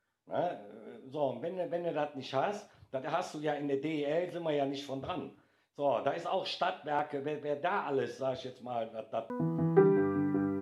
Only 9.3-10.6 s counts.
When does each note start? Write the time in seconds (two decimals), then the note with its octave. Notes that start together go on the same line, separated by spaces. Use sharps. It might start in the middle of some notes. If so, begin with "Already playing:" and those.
Already playing: B3 B4
9.40 E3
9.58 E3
9.77 D3 G3 G4
9.96 G2
10.15 D3
10.34 G2